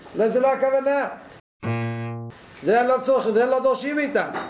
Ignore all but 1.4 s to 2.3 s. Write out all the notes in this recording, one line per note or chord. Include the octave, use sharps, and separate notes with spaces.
A#2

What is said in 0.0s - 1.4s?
לא זה לא הכוונה.